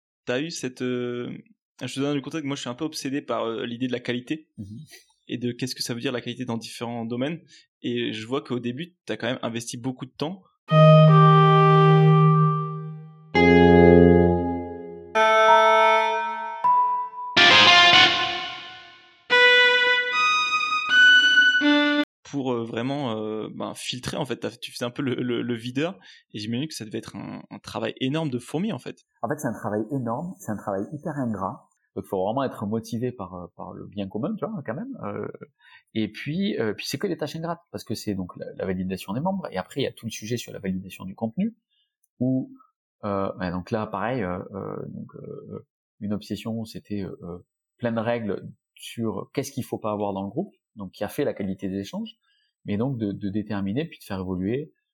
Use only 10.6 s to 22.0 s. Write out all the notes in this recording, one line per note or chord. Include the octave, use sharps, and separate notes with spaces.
D#3 D#5
G4
F2 G#4
A3
A#5
B5
F4 G4
G#4 C5
F4
F4 F#5
B4
D#6
F#6
D4